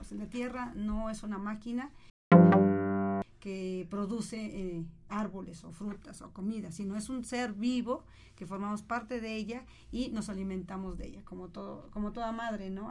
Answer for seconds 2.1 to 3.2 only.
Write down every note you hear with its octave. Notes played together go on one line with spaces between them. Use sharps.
G2 F3
G3